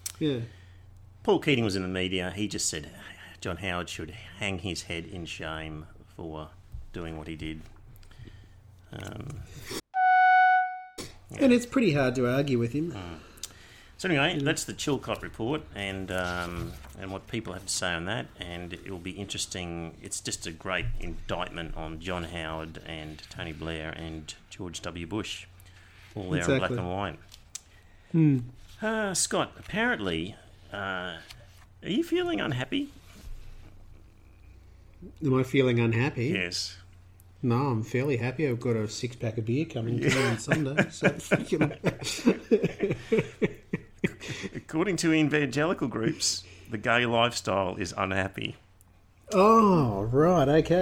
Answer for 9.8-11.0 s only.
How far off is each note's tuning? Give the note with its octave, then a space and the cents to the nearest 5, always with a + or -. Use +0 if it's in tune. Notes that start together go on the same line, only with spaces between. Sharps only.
F#5 +5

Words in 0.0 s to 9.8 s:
Yeah. Paul Keating was in the media. He just said John Howard should hang his head in shame for doing what he did. Um,